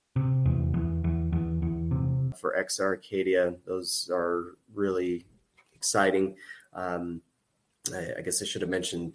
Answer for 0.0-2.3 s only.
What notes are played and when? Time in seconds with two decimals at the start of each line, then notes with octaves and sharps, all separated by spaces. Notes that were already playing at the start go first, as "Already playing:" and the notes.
0.16 C3
0.45 E2
0.74 E2
1.04 E2
1.32 E2
1.62 E2
1.91 C3